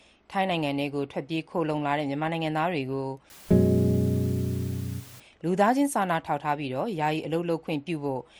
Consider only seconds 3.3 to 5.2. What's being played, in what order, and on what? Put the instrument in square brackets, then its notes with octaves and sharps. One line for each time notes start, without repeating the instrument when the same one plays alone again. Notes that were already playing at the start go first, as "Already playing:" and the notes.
[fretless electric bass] F#2 B2 F#3 G#3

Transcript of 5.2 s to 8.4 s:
လူသားချင်းစာနာထောက်ထားပြီး ယာယီအလုပ်လုပ်ခွင့်ပြုဖို့